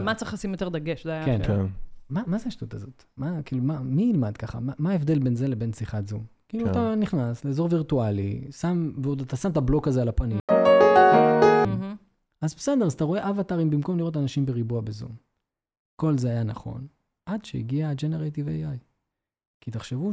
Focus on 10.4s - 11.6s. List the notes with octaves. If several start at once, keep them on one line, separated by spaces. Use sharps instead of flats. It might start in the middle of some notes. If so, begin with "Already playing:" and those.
F#3 A#3 C#4 D#5
C#5
G#4
F#4
D#3 A#3 D#4
G#4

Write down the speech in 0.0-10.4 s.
הזאת? מה צריך לשים יותר דגש? זה היה כן. השאלה. כן. מה מה זה השטות הזאת? מה, כאילו, מה, מי ילמד ככה? מה, מה ההבדל בין זה לבין שיחת זום? כאילו, כן. אתה נכנס לאזור וירטואלי, שם, ועוד אתה שם את הבלוק הזה על הפנים,